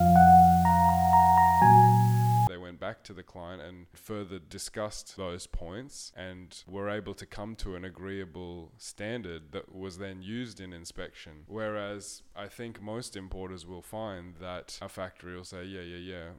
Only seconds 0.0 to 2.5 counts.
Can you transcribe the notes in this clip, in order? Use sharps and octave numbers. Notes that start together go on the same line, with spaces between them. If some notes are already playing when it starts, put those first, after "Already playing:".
Already playing: F2 F3 F5
F#5
A#5
A#5
A#5
A#5
A#2 F#3 G#5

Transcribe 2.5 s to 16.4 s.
They went back to the client and further discussed those points and were able to come to an agreeable standard that was then used in inspection. Whereas I think most importers will find that a factory will say, yeah, yeah, yeah,